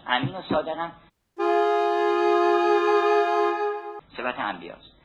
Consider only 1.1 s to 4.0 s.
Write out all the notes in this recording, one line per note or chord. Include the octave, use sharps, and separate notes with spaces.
F4 G#4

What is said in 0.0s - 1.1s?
امین و صادق هم